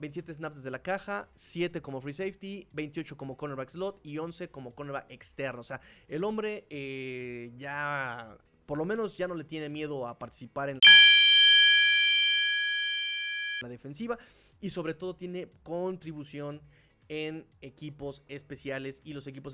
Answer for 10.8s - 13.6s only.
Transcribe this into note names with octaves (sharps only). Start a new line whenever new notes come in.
G#6 D7 G7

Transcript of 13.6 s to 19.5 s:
la defensiva y sobre todo tiene contribución en equipos especiales y los equipos